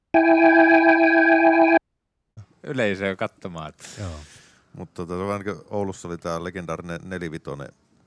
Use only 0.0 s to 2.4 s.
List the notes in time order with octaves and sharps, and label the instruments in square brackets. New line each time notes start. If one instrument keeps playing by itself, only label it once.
[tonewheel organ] E4 G5 G#5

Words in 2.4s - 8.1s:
yleisöön katsomaan. Joo. Mutta tota, Oulussa oli tämä legendaarinen nelivitonen